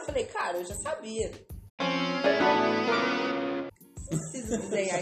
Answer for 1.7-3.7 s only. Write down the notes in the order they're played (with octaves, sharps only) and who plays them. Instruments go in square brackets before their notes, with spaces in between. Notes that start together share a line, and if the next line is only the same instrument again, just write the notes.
[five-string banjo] F3 G#5 [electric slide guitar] C4 [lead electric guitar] C#4
[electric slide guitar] A3 E4 [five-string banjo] G#4 D5
[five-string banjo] E3 [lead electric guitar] B3 [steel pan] D4 F#4 B5
[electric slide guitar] C#4 F4 [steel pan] A#4 D6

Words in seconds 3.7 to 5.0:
Não precisa desenhar